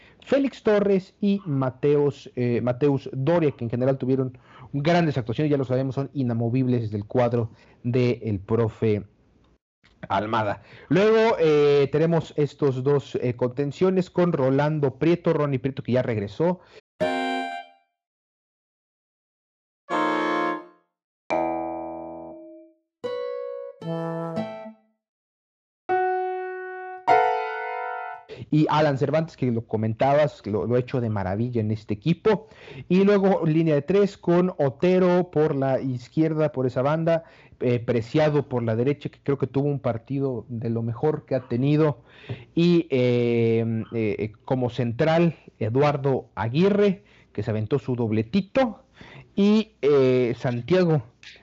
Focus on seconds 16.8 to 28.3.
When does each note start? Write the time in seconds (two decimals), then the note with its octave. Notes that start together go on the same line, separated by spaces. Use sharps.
17.01 C4 F#4 A#4 D#5 F5 G5
19.90 F3 A#3 D#4 F4 A4 C#5
21.30 E2 E4 D#5 D7
23.04 B4 C#5
23.82 E3 A4
24.36 A3 E5 G5
25.89 F#4
27.08 A4 B4 F5 F#5 A#5